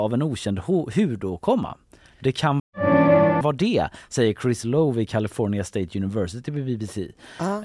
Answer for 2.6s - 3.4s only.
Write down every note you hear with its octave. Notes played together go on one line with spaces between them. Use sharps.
G2 A#2 E3 C#4 D4 D5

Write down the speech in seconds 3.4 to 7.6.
vara det, säger Chris Lowe vid California State University på BBC. Ja.